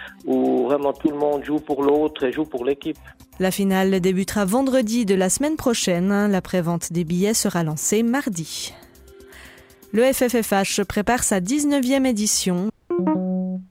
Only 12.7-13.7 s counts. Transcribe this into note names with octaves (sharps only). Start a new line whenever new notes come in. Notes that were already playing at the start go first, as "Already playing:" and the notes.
F4
F#3
D#4
F#3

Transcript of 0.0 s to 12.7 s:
où vraiment tout le monde joue pour l'autre et joue pour l'équipe. La finale débutera vendredi de la semaine prochaine. La prévente des billets sera lancée mardi. Le FFFH prépare sa 19e édition.